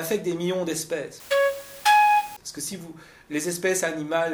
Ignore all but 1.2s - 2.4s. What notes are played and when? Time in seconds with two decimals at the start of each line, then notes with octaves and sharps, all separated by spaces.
1.31 C#5
1.85 G#5